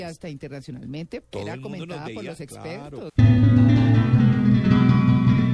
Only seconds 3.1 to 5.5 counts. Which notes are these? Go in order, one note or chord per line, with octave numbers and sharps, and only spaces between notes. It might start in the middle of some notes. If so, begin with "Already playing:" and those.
A2 A3 B3
A2
B3 C#4
A2
C4 D4
A2
B2 A3 B3
B2
G#3 A#3
B2
G#3
B2 A3
F#3 G#3
B2
B2
B2
B2 A#3
A3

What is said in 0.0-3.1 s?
que hasta internacionalmente Todo era comentada por los claro, expertos.